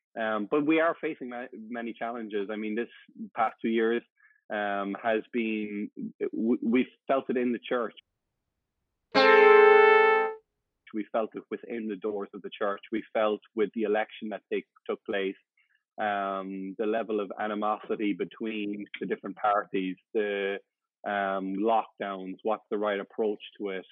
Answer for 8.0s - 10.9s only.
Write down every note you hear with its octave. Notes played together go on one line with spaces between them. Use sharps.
G#3 C4 A4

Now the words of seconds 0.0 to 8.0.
Um, but we are facing many challenges. I mean, this past two years um, has been, we felt it in the church.